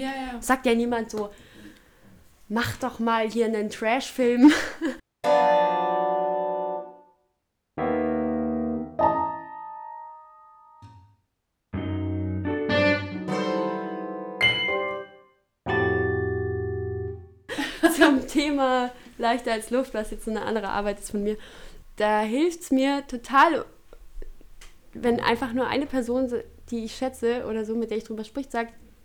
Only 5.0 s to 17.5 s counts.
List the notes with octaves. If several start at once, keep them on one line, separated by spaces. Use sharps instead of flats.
F3 F#3 B3 D4
D#2 D#3 A#3 B3 E5
D#5 A5 A#5
F#2 F#3 D#4
D4 F#4 A4
G2 F#3 D4 C5
F#3 D#4
D#3 G3 B3 A4 C5
E4
C7 F#7
G4 C5 D5
F2 A2 F#4 G4 A6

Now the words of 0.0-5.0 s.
Ja, ja. Sagt ja niemand so, mach doch mal hier einen Trash-Film